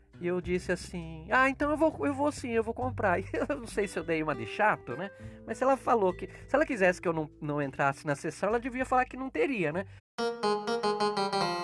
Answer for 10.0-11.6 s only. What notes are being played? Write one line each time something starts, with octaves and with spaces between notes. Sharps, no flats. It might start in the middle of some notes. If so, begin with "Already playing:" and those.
A#3
G#3
A#3
G#3
G#3
G3
G3
F3